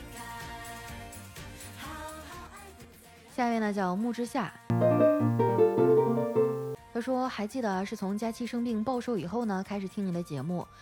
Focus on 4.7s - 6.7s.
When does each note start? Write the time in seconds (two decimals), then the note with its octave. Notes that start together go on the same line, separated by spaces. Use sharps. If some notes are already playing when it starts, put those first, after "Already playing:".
Already playing: A#2 F3
4.81 C5 D#5
4.91 D4
5.00 C5 D#5
5.19 A#2
5.39 G4 A#4
5.48 G3
5.58 F4 A4
5.77 C3 F4 A4
5.89 A4
5.97 G4 A#4
6.06 A#3
6.17 A#4 D5
6.35 C3 A4 C5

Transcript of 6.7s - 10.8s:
他说还记得是从佳期生病暴瘦以后呢，开始听你的节目，